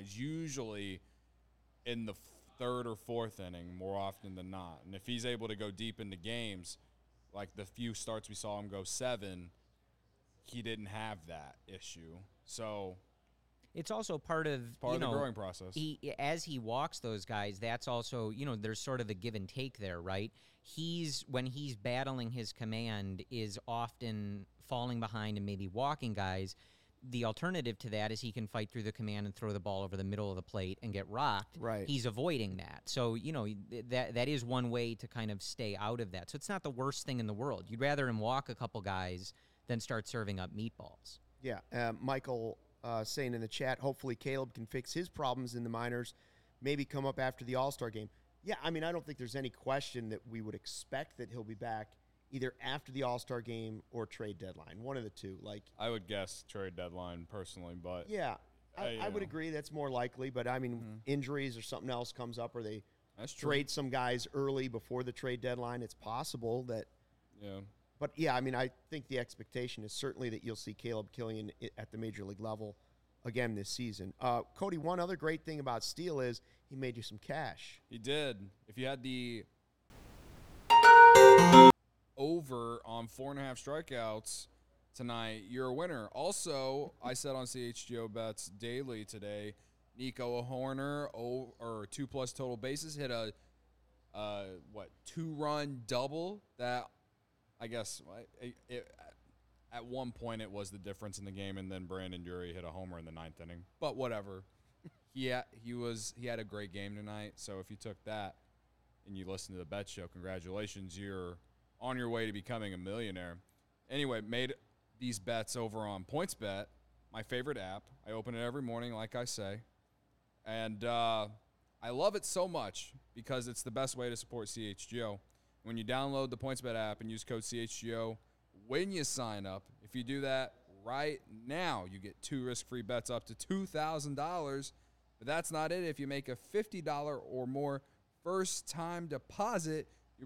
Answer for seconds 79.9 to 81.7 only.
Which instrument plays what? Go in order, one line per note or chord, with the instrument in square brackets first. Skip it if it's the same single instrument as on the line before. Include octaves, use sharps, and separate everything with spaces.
[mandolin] A#5
A#4 F#6
[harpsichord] G4 C5 A#5
F3 C5
[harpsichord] C3 C4 [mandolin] A#4